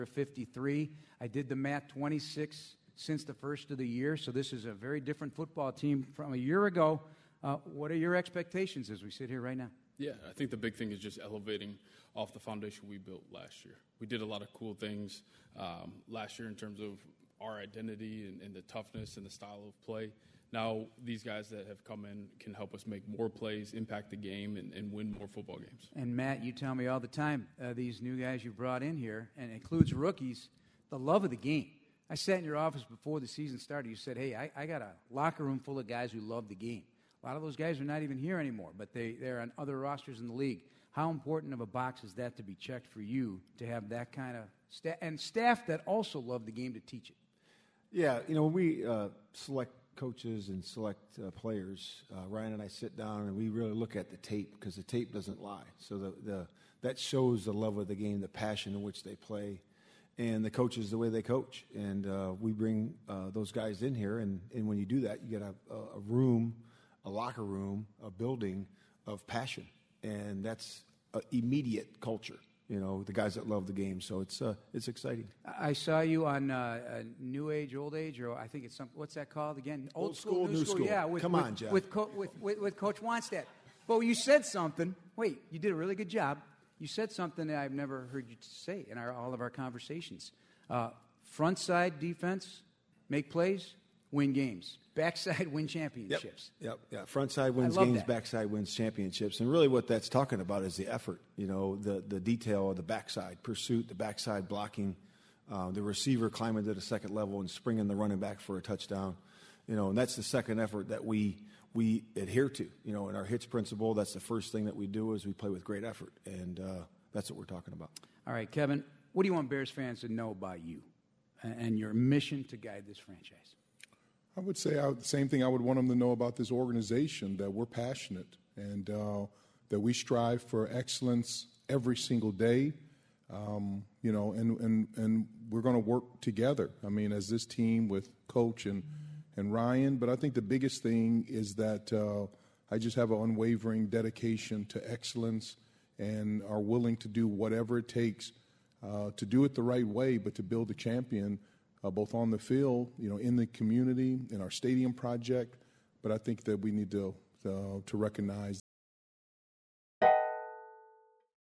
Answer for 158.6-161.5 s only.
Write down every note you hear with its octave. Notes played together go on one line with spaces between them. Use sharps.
A4 B4 D#5 E5 F#5 G5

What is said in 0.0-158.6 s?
of 53. I did the math, 26 since the first of the year. So this is a very different football team from a year ago. Uh, what are your expectations as we sit here right now? Yeah, I think the big thing is just elevating off the foundation we built last year. We did a lot of cool things um, last year in terms of our identity and, and, the toughness and the style of play. Now, these guys that have come in can help us make more plays, impact the game, and, and win more football games. And Matt, you tell me all the time, uh, these new guys you brought in here, and includes rookies, the love of the game. I sat in your office before the season started. You said, hey, I, I got a locker room full of guys who love the game. A lot of those guys are not even here anymore, but they, they're on other rosters in the league. How important of a box is that to be checked for you to have that kind of staff and staff that also love the game to teach it? Yeah, you know, when we uh, select coaches and select uh, players, uh, Ryan and I sit down and we really look at the tape because the tape doesn't lie. So the, the, that shows the love of the game, the passion in which they play, and the coaches the way they coach. And uh, we bring uh, those guys in here, and, and when you do that, you get a, a room a locker room, a building of passion, and that's immediate culture. You know, the guys that love the game. So it's uh, it's exciting. I saw you on uh, New Age, Old Age, or I think it's some. What's that called again? Old, old school, school, New School. Yeah, with, come with, on, Jeff. With, Co- with, with, with Coach Wannstedt. But you said something. Wait, you did a really good job. You said something that I've never heard you say in our, all of our conversations. Uh, front side defense, make plays, win games. Backside win championships. Yep. yep. Yeah. Front side wins games. That. Backside wins championships. And really, what that's talking about is the effort. You know, the the detail of the backside pursuit, the backside blocking, uh, the receiver climbing to the second level and springing the running back for a touchdown. You know, and that's the second effort that we we adhere to. You know, in our hits principle, that's the first thing that we do is we play with great effort, and uh, that's what we're talking about. All right, Kevin. What do you want Bears fans to know about you and your mission to guide this franchise? I would say I, the same thing I would want them to know about this organization that we're passionate and uh, that we strive for excellence every single day. Um, you know, and, and, and we're going to work together. I mean, as this team with Coach and, and Ryan. But I think the biggest thing is that uh, I just have an unwavering dedication to excellence and are willing to do whatever it takes uh, to do it the right way, but to build a champion both on the field, you know, in the community, in our stadium project. But I think that we need to uh, to recognize